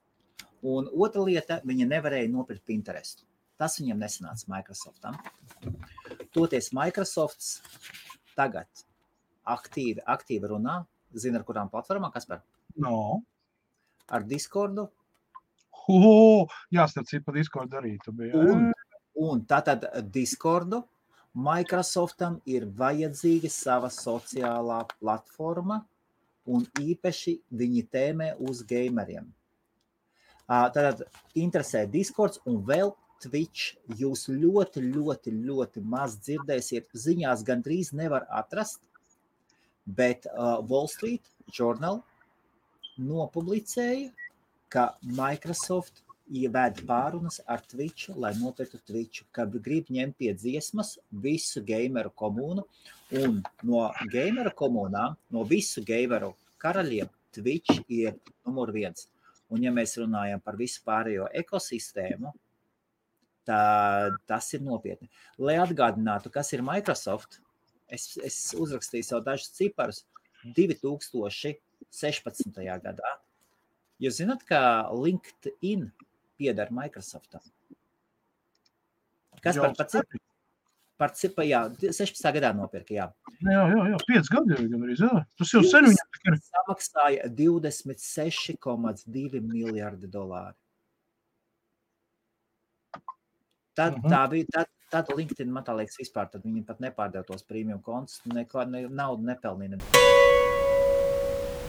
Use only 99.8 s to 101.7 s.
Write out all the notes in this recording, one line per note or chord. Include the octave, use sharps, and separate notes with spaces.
B4 C#5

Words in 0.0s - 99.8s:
Un otra lieta, viņa nevarēja nopirkt Pinterestu. Tas viņam nesanāca Microsoftam. Toties Microsofts tagad aktīvi, aktīvi runā, zina, ar kurām platformām, kas par No. ar Discordu. Oh, jā, starp citu, par Discord arī tu biji. Un, un tātad Discordu Microsoftam ir vajadzīga sava sociālā platforma, un īpaši viņi tēmē uz gameriem. Tātad interesē Discords un vēl Twitch. Jūs ļoti, ļoti, ļoti maz dzirdēsiet. Ziņās gandrīz nevar atrast, bet uh, Wall Street Journal nopublicēja, ka Microsoft ieved pārunas ar Twitch, lai nopirktu Twitch, ka grib ņemt pie dziesmas visu gameru komunu, un no gameru komunām, no visu gameru karaļiem, Twitch ir numur viens. Un, ja mēs runājam par visu pārējo ekosistēmu, tad tas ir nopietni. Lai atgādinātu, kas ir Microsoft, es, es uzrakstīju sev dažus ciparus 2016. gadā. Jūs zināt, ka LinkedIn pieder Microsoftam. Kas par, par cipu? Par cipu, jā, 16. gadā nopirka, jā. Jā, jā, jā, 5 gadi jau gan arī. Jā. Tas jau sen viņam ir. Samaksāja 26,2 miljardi dolāri. Tad, Mhm. tā bija tā, tāda LinkedIn, man tā liekas, vispār tad viņi pat nepārdeva tos premium kontus, neko ne, naudu nepelnīja